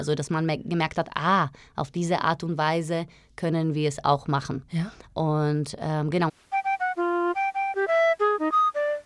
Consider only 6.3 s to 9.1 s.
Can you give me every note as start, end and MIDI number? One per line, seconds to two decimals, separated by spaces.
6.52 6.60 79
6.64 6.75 79
6.80 6.92 78
6.97 7.32 65
7.35 7.49 79
7.55 7.74 79
7.75 7.87 67
7.88 8.12 76
8.20 8.38 68
8.39 8.51 63
8.52 8.68 87
8.75 8.93 74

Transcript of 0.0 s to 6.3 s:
Also, dass man me- gemerkt hat, ah, auf diese Art und Weise können wir es auch machen. Ja. Und ähm, genau,